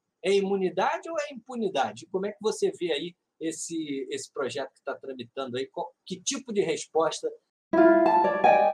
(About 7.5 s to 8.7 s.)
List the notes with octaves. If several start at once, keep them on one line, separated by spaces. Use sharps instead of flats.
E4 F4
A5
C#5 D5
D5 D#5 G5 G#5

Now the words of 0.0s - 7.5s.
é imunidade ou é impunidade? Como é que você vê aí esse, esse projeto que está tramitando aí? Que tipo de resposta